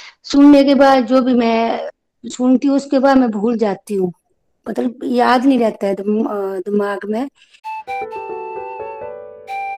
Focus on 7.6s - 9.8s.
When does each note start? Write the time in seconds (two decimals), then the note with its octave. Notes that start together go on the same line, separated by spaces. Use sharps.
7.64 A5
7.87 B4 G5
8.01 A4
8.11 G4 A5
8.29 F#4 A4
8.56 G4 B4
8.79 A4 C#5
9.01 B4 D5
9.48 G5